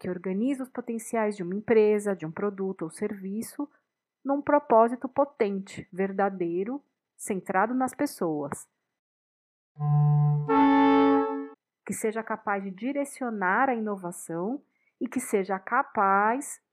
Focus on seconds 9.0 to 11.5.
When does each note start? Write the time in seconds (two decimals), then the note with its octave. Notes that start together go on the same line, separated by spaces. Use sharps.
9.78 D3
10.49 C#4 A4